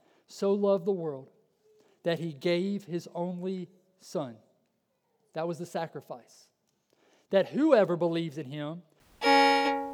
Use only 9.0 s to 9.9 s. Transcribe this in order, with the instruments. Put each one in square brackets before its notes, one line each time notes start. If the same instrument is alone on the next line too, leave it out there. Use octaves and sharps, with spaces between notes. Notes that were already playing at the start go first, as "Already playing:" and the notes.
[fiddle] C#4 A#4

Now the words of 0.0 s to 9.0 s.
so loved the world that he gave his only Son that was the sacrifice. That whoever believes in him